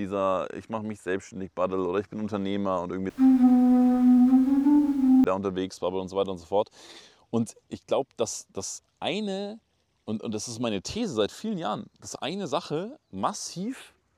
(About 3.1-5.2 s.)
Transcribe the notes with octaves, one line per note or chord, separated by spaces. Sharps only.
C4
B3
C4
C#4
D4
C#4
C4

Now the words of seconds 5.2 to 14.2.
da unterwegs Bubble und so weiter und so fort. Und ich glaube, dass das eine, und, und das ist meine These seit vielen Jahren, dass eine Sache massiv